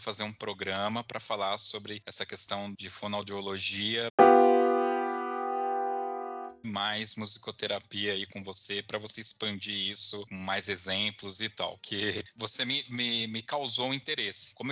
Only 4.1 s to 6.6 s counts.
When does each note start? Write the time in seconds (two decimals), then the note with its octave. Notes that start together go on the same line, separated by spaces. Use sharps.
4.19 B3 F4 G4